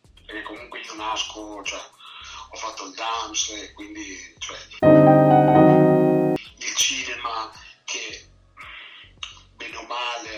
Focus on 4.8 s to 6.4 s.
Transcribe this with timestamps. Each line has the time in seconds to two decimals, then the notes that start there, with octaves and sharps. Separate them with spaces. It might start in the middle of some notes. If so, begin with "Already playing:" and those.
4.82 D3 G3 C4 D#4 D#5
5.06 G5
5.31 F#5
5.48 F#5
5.55 D#3 F#3 C4 D#4 D#5